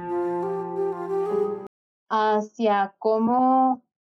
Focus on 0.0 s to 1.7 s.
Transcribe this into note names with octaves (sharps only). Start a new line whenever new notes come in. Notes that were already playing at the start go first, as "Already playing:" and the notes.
Already playing: F3
F4
G4
G4
F4
G4
G3 G#4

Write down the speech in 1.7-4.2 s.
hacia cómo